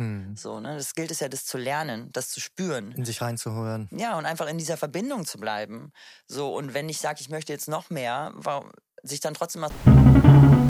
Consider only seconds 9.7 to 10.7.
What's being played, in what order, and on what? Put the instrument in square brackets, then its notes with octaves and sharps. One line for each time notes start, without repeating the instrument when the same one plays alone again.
[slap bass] C#2 C3 G#3
C4
B3
C#4
D2 D4
C#3
D4
C#4
B3